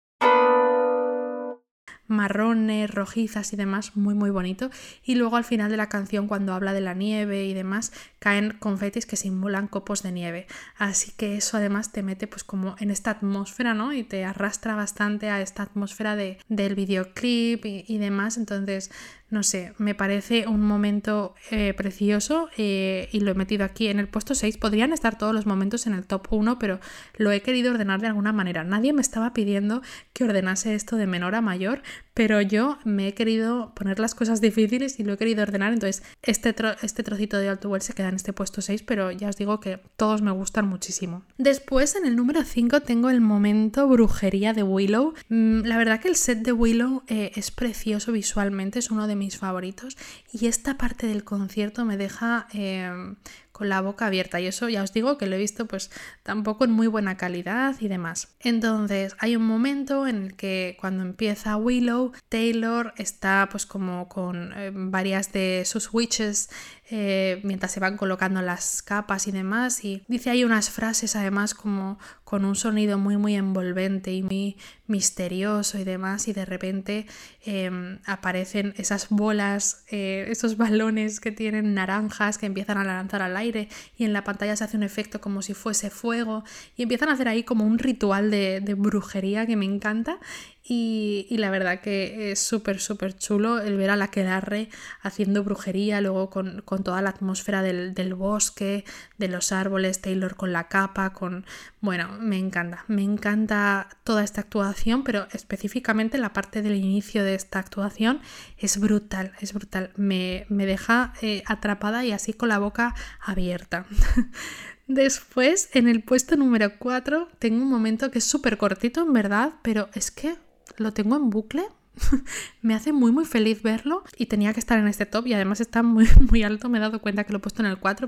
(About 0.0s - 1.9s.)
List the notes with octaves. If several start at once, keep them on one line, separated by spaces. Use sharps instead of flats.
A#3 B3 D4 B4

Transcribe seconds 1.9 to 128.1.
marrones, rojizas y demás, muy muy bonito. Y luego al final de la canción cuando habla de la nieve y demás, caen confetis que simulan copos de nieve. Así que eso además te mete pues como en esta atmósfera, ¿no? Y te arrastra bastante a esta atmósfera de, del videoclip y demás. Entonces no sé, me parece un momento eh, precioso eh, y lo he metido aquí en el puesto 6. Podrían estar todos los momentos en el top 1, pero lo he querido ordenar de alguna manera. Nadie me estaba pidiendo que ordenase esto de menor a mayor, pero yo me he querido poner las cosas difíciles y lo he querido ordenar. Entonces, este, este trocito de Alto se queda en este puesto 6, pero ya os digo que todos me gustan muchísimo. Después, en el número 5, tengo el momento brujería de Willow. Mm, la verdad que el set de Willow eh, es precioso visualmente, es uno de mis favoritos y esta parte del concierto me deja eh, con la boca abierta y eso ya os digo que lo he visto pues tampoco en muy buena calidad y demás. Entonces hay un momento en el que cuando empieza Willow, Taylor está pues como con eh, varias de sus witches eh, mientras se van colocando las capas y demás. Y dice ahí unas frases además como con un sonido muy muy envolvente y muy misterioso y demás. Y de repente em, aparecen esas bolas, eh, esos balones que tienen naranjas que empiezan a lanzar al aire y en la pantalla se hace un efecto como si fuese fuego y empiezan a hacer ahí como un ritual de, de brujería que me encanta y, la verdad que es súper, súper chulo el ver a la Quedarre haciendo brujería, luego con, toda la atmósfera del, del, bosque, de los árboles, Taylor con la capa, con... Bueno, me encanta, me encanta toda esta actuación, pero específicamente la parte del inicio de esta actuación es brutal, es brutal, me, deja eh, atrapada y así con la boca abierta. Después, en el puesto número 4, tengo un momento que es súper cortito, en verdad, pero es que lo tengo en bucle me hace muy muy feliz verlo y tenía que estar en este top y además está muy muy alto, me he dado cuenta que lo he puesto en el 4,